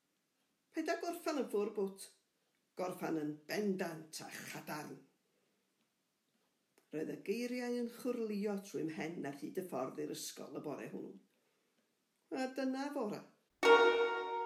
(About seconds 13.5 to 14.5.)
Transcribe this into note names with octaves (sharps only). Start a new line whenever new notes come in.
F#4 A#4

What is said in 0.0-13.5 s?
Paid a gorffan yn ffwr bwt, gorffan yn bendant a chadarn. Roedd y geiriau yn chwrlio trwy'm hen ar hyd y ffordd i'r ysgol y bore hwnnw. A dyna fora,